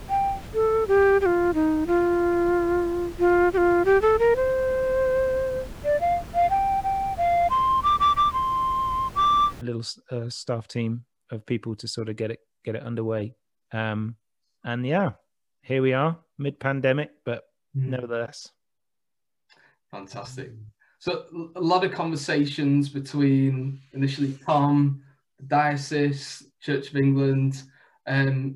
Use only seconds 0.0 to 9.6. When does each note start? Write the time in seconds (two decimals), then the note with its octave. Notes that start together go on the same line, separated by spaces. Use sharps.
0.10 G5
0.54 A4
0.88 G4
1.21 G4
1.26 F4
1.54 D#4
1.87 F4
3.19 F4
3.53 G4
3.57 F4
3.85 G4
4.02 A4
4.19 A#4
4.36 C5
5.84 D5
6.01 F5
6.35 F5
6.50 G5
6.84 G5
7.17 F5
7.50 C6
7.83 D6
8.00 D6
8.16 D6
8.33 C6
9.16 D6